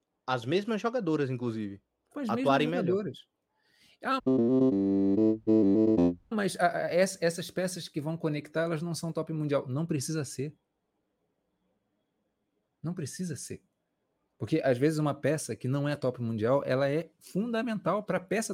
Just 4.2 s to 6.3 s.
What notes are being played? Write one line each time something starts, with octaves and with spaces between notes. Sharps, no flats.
C3
A#2
C3
C3
G2
A2
A2
G2
A2
A2
F2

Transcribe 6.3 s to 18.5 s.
mas a, a, essas peças que vão conectar, elas não são top mundial. Não precisa ser. Não precisa ser. Porque às vezes uma peça que não é top mundial, ela é fundamental para a peça